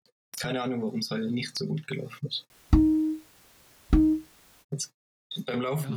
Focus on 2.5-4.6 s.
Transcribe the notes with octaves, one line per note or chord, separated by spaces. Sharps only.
D#4
D#4